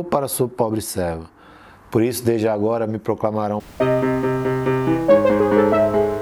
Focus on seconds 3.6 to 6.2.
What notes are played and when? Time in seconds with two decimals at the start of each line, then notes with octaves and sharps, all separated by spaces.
3.80 C3 D#5
4.02 C3
4.23 C3
4.45 C3
4.66 C3
4.87 E3
5.08 G#2 C#5
5.25 G#2 C5
5.40 G#4
5.51 G#2
5.57 A4
5.72 G#2 E5
5.94 G#3